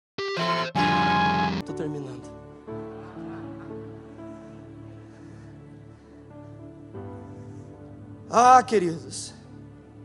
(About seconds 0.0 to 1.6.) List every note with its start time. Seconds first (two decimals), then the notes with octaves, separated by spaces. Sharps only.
0.19 G4
0.36 E3 A4 C5 E5
0.75 F2 A2 C#3 G3 F4 G#5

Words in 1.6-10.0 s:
estou terminando. Ah, queridos,